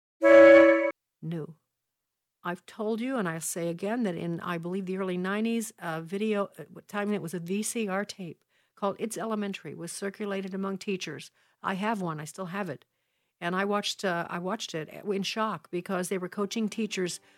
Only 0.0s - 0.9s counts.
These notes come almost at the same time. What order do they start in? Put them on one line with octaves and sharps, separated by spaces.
E4 C#5 D5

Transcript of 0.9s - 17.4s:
new. I've told you, and I'll say again, that in, I believe, the early 90s, a video, at what time it was a VCR tape called It's Elementary, was circulated among teachers. I have one, I still have it. And I watched, uh, I watched it in shock because they were coaching teachers